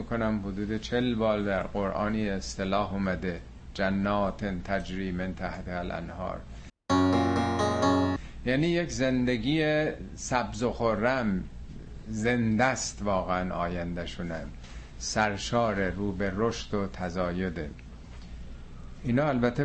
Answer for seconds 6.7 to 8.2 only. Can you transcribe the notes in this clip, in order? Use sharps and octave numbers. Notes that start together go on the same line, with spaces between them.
F#2 C#4
A#2
A#2
G#3
F#2 C#4